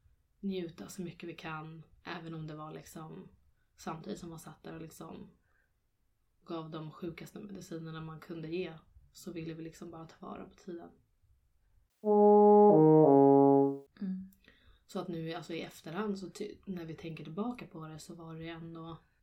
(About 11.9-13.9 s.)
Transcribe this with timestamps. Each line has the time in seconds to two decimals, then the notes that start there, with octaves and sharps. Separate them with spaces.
12.06 G#3
12.71 D#3
13.04 C#3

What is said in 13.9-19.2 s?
Så att nu alltså i efterhand så när vi tänker tillbaka på det så var det ändå